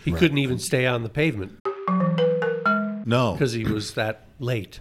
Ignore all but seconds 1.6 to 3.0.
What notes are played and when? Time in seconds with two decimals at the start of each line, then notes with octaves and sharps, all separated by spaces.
1.65 G4
1.88 F#3
2.00 E3
2.18 B4
2.42 A#4
2.66 G#3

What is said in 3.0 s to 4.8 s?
No. because he was that late.